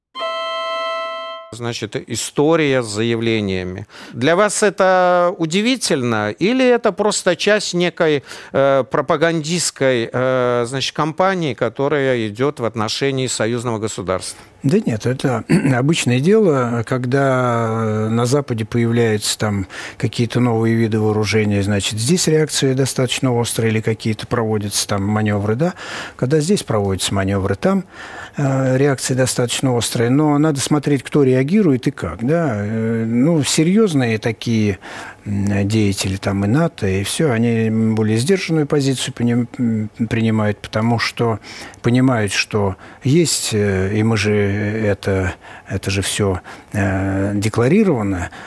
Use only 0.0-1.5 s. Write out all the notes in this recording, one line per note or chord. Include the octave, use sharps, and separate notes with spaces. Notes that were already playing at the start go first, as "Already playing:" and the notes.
E5 C6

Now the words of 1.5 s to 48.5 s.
значит, история с заявлением явлениями. Для вас это удивительно или это просто часть некой э, пропагандистской э, значит, кампании, которая идет в отношении союзного государства? Да нет, это обычное дело, когда на Западе появляются там какие-то новые виды вооружения, значит, здесь реакция достаточно острая или какие-то проводятся там маневры, да, когда здесь проводятся маневры, там э, реакция достаточно острая, но надо смотреть, кто реагирует и как, да. Э, ну, серьезные такие деятели там и НАТО, и все, они более сдержанную позицию принимают, потому что понимают, что есть, э, и мы же это, это же все э, декларировано,